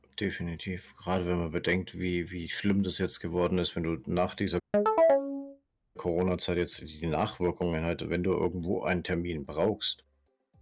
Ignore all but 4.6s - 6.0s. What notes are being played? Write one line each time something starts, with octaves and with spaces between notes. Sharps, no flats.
G#3
A4
E4
C#4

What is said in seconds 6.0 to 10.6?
Corona-Zeit jetzt die Nachwirkungen halt, wenn du irgendwo einen Termin brauchst,